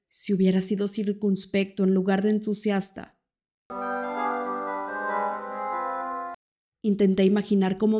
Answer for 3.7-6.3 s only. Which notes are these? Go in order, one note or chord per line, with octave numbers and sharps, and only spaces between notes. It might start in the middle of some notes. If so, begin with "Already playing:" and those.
Already playing: G3 B3
G5
D4 F5
G#4
G4
G3 G4
B4
G#3 C5
B4
C4
G#4
F4 B4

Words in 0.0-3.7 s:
si hubiera sido circunspecto en lugar de entusiasta.